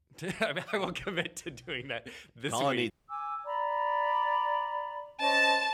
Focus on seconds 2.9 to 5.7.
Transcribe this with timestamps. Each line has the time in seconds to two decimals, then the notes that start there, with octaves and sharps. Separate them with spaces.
3.09 G#5 D6 E6
3.46 D5 A#5 B5
5.20 C#4 C5 D#5 A5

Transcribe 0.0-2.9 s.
I, mean, I will commit to doing that this Colin week.